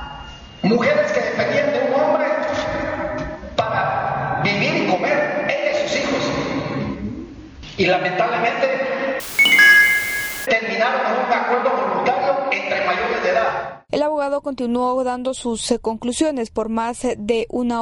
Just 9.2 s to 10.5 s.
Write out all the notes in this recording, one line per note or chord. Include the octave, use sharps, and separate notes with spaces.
C#7
F#7
C7
G#6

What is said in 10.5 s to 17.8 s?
terminaron en un acuerdo El abogado continuó dando sus eh, conclusiones por más eh, de una